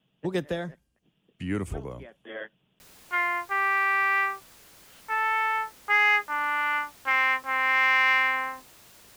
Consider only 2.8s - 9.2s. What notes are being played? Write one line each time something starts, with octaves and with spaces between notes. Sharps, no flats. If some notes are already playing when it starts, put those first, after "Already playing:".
F4
G4
A4
G#4
D4
C4
C4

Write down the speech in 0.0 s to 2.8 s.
We'll get there. Beautiful, We'll though. get there.